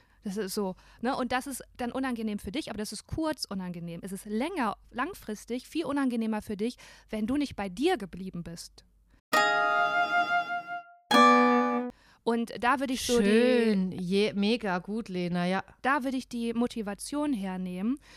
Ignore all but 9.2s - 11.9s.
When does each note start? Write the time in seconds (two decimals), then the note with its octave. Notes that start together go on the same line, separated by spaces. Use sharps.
9.33 G#4 D#5 F5
11.11 B3 D5 G#5